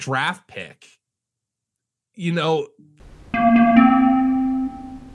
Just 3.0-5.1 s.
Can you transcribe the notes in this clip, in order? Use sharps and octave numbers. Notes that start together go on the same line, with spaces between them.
A#3
A#3
C4